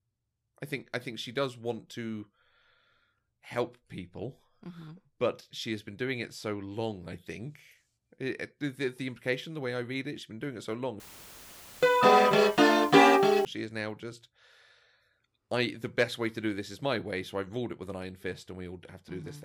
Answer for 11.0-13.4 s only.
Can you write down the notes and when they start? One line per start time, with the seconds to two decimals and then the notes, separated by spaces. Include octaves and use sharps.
11.83 B4
12.03 G3 G#3 B3
12.31 G3 G#3
12.58 A3 D4 F4
12.92 A#3 C#4 G4
13.23 G#3